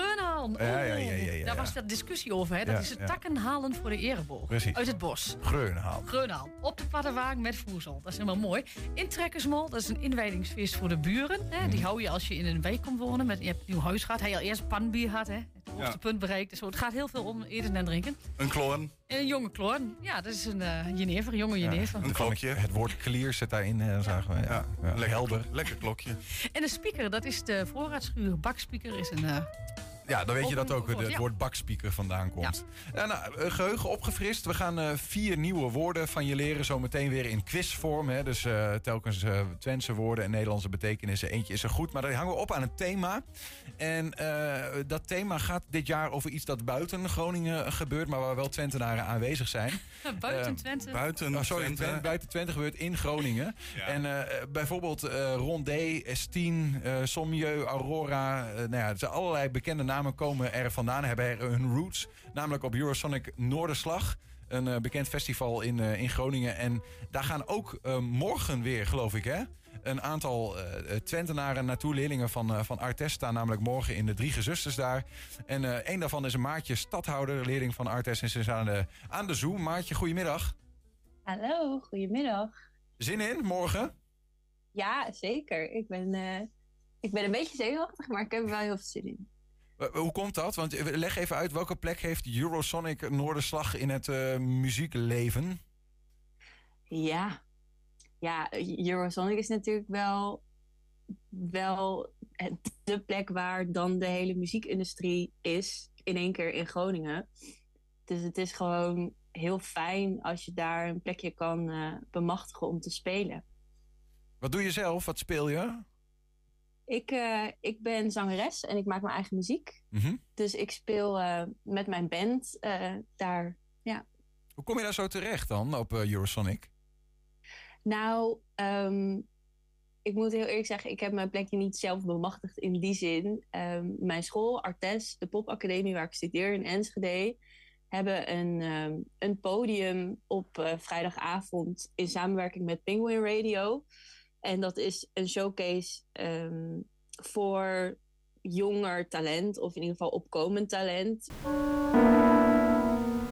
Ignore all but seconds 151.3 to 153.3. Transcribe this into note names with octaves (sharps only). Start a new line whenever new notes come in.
D4 C#5
A#3 B3 E4 A#4